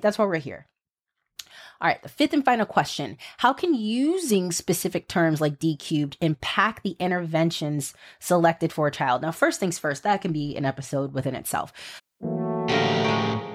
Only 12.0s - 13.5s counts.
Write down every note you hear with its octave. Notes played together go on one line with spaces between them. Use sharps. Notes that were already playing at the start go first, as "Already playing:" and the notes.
E3 F#3 A3 A#3
A2 D3 F3 G4 A#4
G#3 G5 A#5 C#6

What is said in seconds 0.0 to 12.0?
That's why we're here. All right, the fifth and final question How can using specific terms like D cubed impact the interventions selected for a child? Now, first things first, that can be an episode within itself.